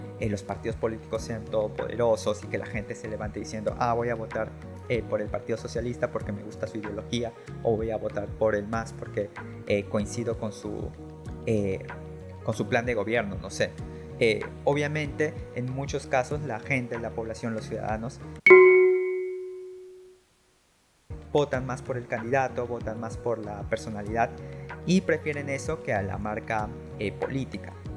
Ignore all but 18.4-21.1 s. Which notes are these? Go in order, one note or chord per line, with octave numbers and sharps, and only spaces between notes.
F#4 C#7